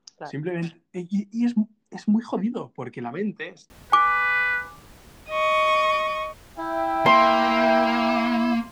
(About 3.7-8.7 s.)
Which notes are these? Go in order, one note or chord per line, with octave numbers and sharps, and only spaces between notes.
B4 G#5 D6
D#5 C#6
E4 E5 G5
A#3 C6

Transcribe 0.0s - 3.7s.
Simplemente, y, es, es, muy jodido, porque la mente